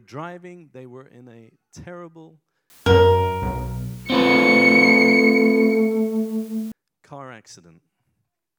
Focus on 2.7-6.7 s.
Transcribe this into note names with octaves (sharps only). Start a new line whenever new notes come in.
F#2 A#4
B1
A3 C4 F4 B4 C#7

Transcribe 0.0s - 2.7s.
driving. They were in a terrible